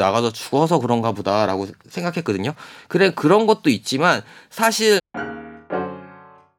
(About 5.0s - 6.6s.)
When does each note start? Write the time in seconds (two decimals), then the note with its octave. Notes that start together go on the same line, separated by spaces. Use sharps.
5.14 D#2 C#3 F6 F#6
5.70 F#2 D3 C#4 F#4 C5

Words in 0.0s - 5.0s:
나가서 죽어서 그런가 보다라고 생각했거든요. 그래, 그런 것도 있지만 사실